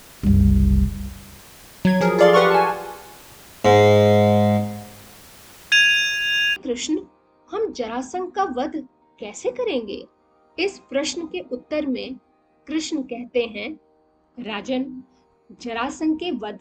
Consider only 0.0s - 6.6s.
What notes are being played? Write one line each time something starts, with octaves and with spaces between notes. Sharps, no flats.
F#1 C2
F#3 G#6
F3 G#4 A#4
F4 G#4 A4 D5 F5 C6
G4 B4 F#5 C6 C#6 F6
G#5 A5
G#2
G#6 D#7 F7